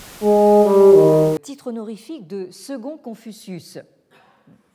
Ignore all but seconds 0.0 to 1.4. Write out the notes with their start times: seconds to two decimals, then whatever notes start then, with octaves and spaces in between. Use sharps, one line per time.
0.23 G#3
0.65 G3
0.93 D#3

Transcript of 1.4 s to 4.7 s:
titre honorifique de second Confucius.